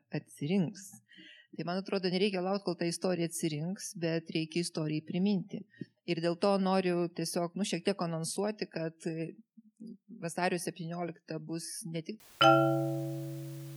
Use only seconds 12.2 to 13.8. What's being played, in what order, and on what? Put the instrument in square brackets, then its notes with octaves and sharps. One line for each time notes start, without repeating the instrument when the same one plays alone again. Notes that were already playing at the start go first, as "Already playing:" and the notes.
[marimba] C#3 E4 E5 G5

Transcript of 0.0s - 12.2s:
atsirinks. Tai man atrodo, nereikia laukti, kol ta istorija atsirinks, bet reikia istorijai priminti. Ir dėl to noriu tiesiog, nu, šiek tiek anonsuoti, kad vasario 17 bus ne tik